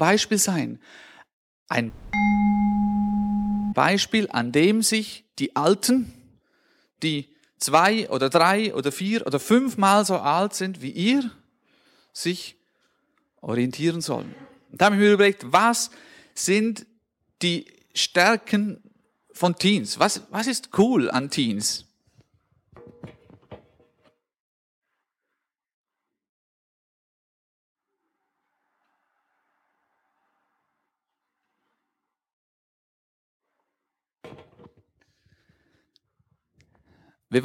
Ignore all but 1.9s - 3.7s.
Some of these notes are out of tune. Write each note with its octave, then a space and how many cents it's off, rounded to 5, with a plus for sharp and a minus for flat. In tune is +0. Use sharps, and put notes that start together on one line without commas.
G#3 -15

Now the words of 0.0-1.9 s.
Beispiel sein. Ein